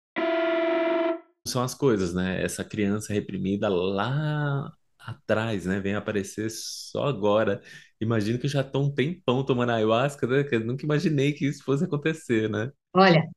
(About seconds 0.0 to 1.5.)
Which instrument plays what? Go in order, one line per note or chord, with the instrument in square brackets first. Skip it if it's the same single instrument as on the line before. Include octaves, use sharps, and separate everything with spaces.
[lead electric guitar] E4 F4